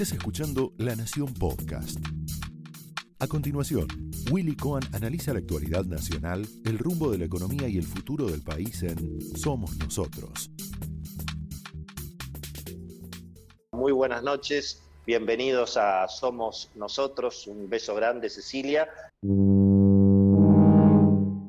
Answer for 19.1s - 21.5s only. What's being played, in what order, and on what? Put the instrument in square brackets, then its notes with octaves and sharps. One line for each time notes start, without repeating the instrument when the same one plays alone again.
[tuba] G2
[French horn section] D#3 G#3